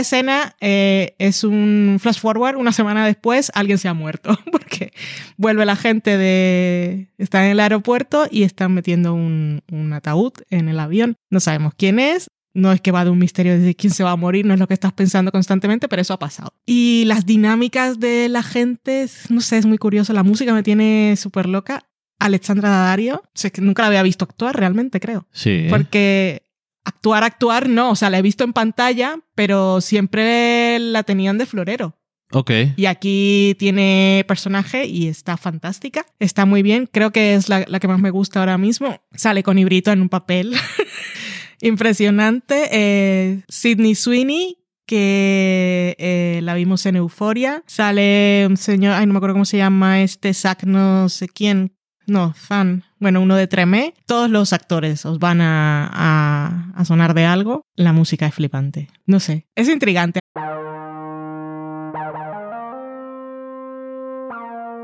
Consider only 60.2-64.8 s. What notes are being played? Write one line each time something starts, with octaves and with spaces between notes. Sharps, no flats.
D#3
D#3
D#3
G#3
A#3
C4
A#3